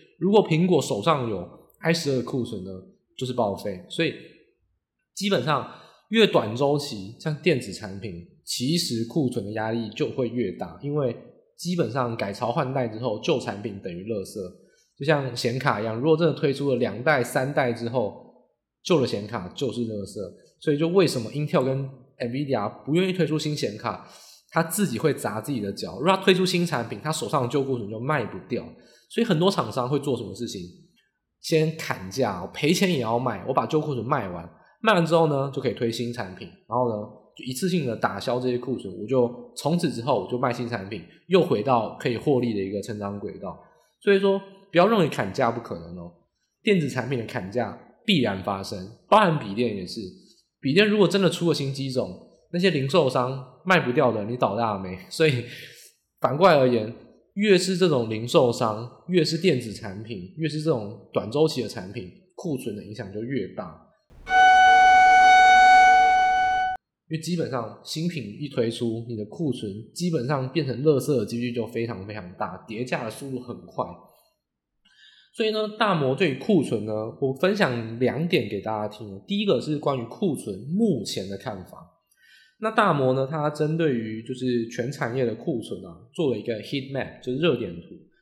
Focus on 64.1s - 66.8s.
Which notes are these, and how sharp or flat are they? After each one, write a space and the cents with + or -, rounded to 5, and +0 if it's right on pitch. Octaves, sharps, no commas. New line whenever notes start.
F#5 +15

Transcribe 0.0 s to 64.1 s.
如果苹果手上有 i 十二库存呢，就是报废。所以，基本上越短周期，像电子产品，其实库存的压力就会越大，因为。基本上改朝换代之后，旧产品等于垃圾，就像显卡一样。如果真的推出了两代、三代之后，旧的显卡就是垃圾。所以，就为什么 Intel 跟 NVIDIA 不愿意推出新显卡，他自己会砸自己的脚。如果他推出新产品，他手上的旧库存就卖不掉。所以，很多厂商会做什么事情？先砍价，赔钱也要卖。我把旧库存卖完，卖完之后呢，就可以推新产品。然后呢？就一次性的打消这些库存，我就从此之后我就卖新产品，又回到可以获利的一个成长轨道。所以说，不要认为砍价不可能哦。电子产品的砍价必然发生，包含笔电也是。笔电如果真的出了新机种，那些零售商卖不掉的，你倒大霉。所以反过来而言，越是这种零售商，越是电子产品，越是这种短周期的产品，库存的影响就越大。